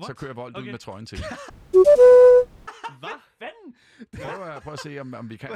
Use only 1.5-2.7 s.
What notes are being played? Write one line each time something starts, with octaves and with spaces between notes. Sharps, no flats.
F#4
D5
B4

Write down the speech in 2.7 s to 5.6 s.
Hvad? Fanden? Prøv at, prøv at se, om, om vi kan.